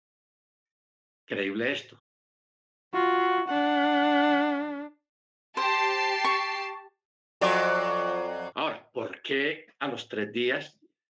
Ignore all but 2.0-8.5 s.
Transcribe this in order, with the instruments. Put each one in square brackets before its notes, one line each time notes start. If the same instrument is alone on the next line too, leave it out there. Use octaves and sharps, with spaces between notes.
[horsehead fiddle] F4 [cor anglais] F#4
[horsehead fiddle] D4 [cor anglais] F#5
[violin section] G4 A5 C7 [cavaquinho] C5
[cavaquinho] C#6
[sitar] F2 F#3 D5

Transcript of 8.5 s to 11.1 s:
Ahora, ¿por qué a los tres días?